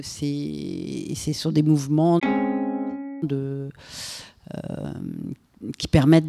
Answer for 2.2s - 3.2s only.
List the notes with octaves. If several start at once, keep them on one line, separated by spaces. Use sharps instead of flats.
G#3 C4 C#4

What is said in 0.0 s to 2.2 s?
ce sont des mouvements